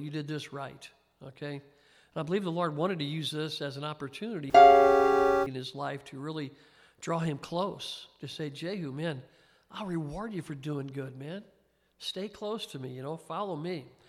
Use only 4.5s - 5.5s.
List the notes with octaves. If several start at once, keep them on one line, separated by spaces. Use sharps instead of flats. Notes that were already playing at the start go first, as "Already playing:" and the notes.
C#4 G4 G#4 C#5 F5 F#5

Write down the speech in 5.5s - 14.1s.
in his life to really draw him close, to say, Jehu, man, I'll reward you for doing good, man. Stay close to me, you know, follow me.